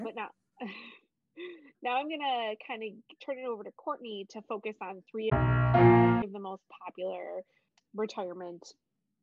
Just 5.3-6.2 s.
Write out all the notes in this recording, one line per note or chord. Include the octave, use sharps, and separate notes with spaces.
B1
A#2 F3 A#3 F4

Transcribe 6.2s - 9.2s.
of the most popular retirement